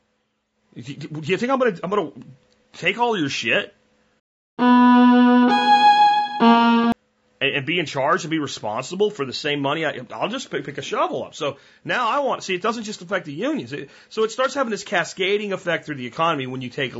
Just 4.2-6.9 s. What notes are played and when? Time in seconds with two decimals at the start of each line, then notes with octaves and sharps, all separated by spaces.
4.59 B3
5.51 G#5
6.41 A#3